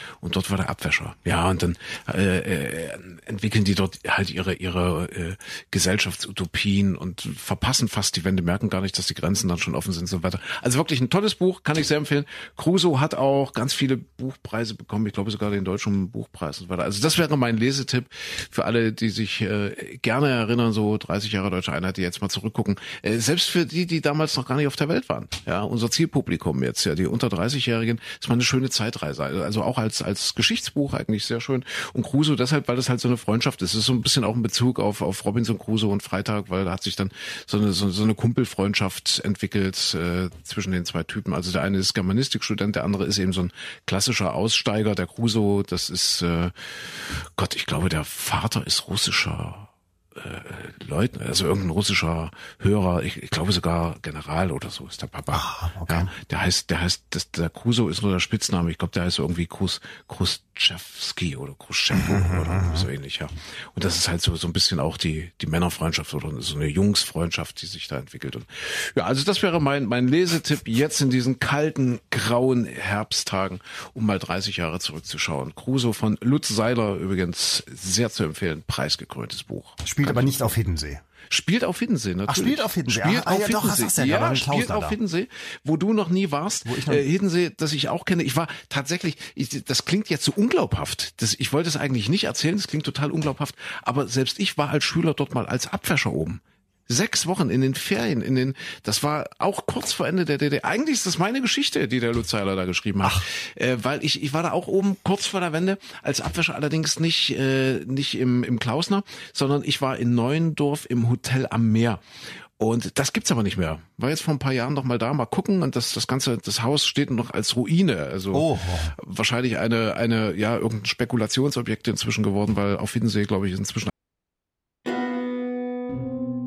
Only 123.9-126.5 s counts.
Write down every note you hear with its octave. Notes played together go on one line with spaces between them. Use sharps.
B3 F#4 F5
B2 C4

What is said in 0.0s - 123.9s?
Und dort war der Abwäscher. Ja, und dann äh, äh, entwickeln die dort halt ihre, ihre äh, Gesellschaftsutopien und verpassen fast die Wende, merken gar nicht, dass die Grenzen dann schon offen sind und so weiter. Also wirklich ein tolles Buch, kann ich sehr empfehlen. Crusoe hat auch ganz viele Buchpreise bekommen, ich glaube sogar den deutschen Buchpreis und so weiter. Also das wäre mein Lesetipp für alle, die sich äh, gerne erinnern, so 30 Jahre Deutsche Einheit, die jetzt mal zurückgucken. Äh, selbst für die, die damals noch gar nicht auf der Welt waren. Ja, unser Zielpublikum jetzt, ja, die unter 30-Jährigen, ist mal eine schöne Zeitreise. Also auch als, als Geschichtsbuch eigentlich sehr schön. Und Crusoe deshalb, weil das halt so eine Freundschaft ist. Es ist so ein bisschen auch ein Bezug auf, auf Robinson Crusoe und Freitag, weil da hat sich dann so eine, so, so eine Kumpelfreundschaft entwickelt äh, zwischen den zwei Typen. Also der eine ist Germanistikstudent, der andere ist eben so ein klassischer Aussteiger. Der Crusoe, das ist äh, Gott, ich glaube, der Vater ist russischer äh, Leuten, also irgendein russischer Hörer, ich, ich glaube sogar General oder so ist der Papa. Ah, okay. Ja, der heißt, der heißt, das, der Kruso ist nur der Spitzname. Ich glaube, der heißt irgendwie Krus, Khrushchevski oder Khrushchevo mhm, oder mhm. so ähnlich, ja. Und das ist halt so, so ein bisschen auch die, die Männerfreundschaft oder so eine Jungsfreundschaft, die sich da entwickelt. Und ja, also das wäre mein, mein Lesetipp jetzt in diesen kalten, grauen Herbsttagen, um mal 30 Jahre zurückzuschauen. Crusoe von Lutz Seiler übrigens sehr zu empfehlen, preisgekröntes Buch. Spielt aber nicht auf Hiddensee. Spielt auf Hiddensee, natürlich. Ach, spielt auf Hiddensee. Spielt ah, auf ja, doch, Hiddensee. du ja, ja, spielt auf da. Hiddensee, wo du noch nie warst. Wo ich noch äh, Hiddensee, das ich auch kenne. Ich war tatsächlich, ich, das klingt jetzt so unglaubhaft. Das, ich wollte es eigentlich nicht erzählen, das klingt total unglaubhaft. Aber selbst ich war als Schüler dort mal als Abwäscher oben. Sechs Wochen in den Ferien, in den, das war auch kurz vor Ende der DDR. Eigentlich ist das meine Geschichte, die der Lutzeiler da geschrieben hat. Äh, weil ich, ich war da auch oben kurz vor der Wende, als Abwäscher allerdings nicht, äh, nicht im, im Klausner, sondern ich war in Neuendorf im Hotel am Meer. Und das gibt's aber nicht mehr. War jetzt vor ein paar Jahren noch mal da, mal gucken. Und das, das ganze, das Haus steht noch als Ruine. Also oh. wahrscheinlich eine, eine, ja, irgendein Spekulationsobjekt inzwischen geworden, weil auf Hiddensee, glaube ich, ist inzwischen